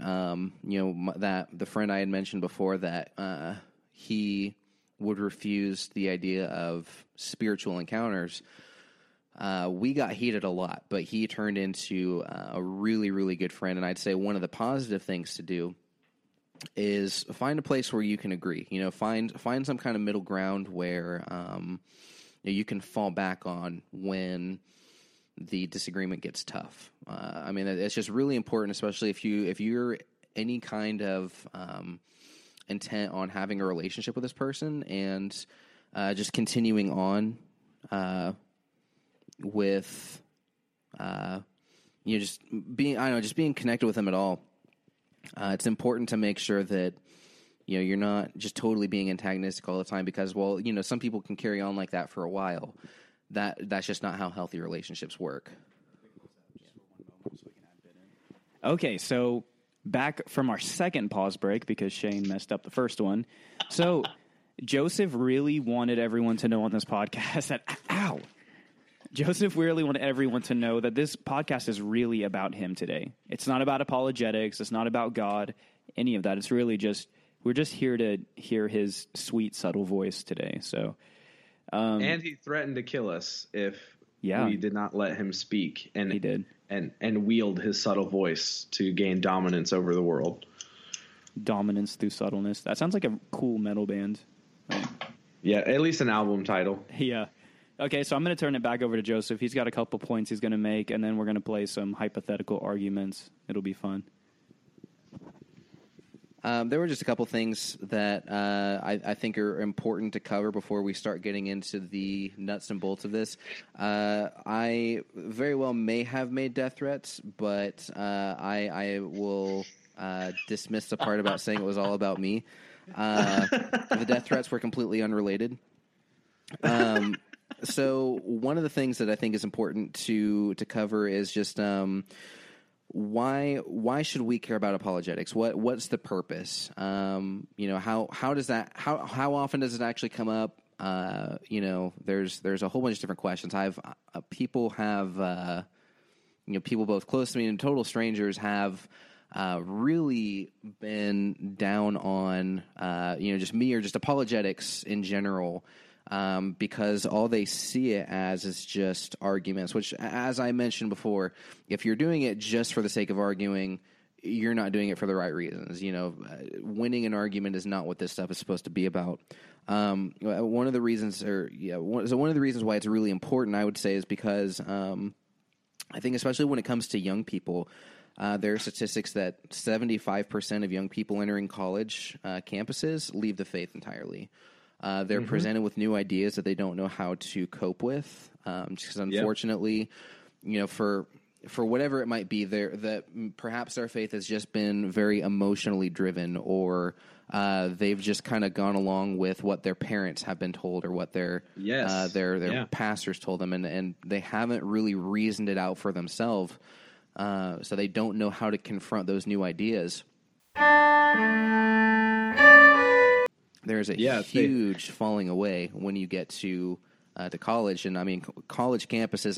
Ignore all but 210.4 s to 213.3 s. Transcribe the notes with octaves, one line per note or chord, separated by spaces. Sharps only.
D4
A3
C#4 D5
B4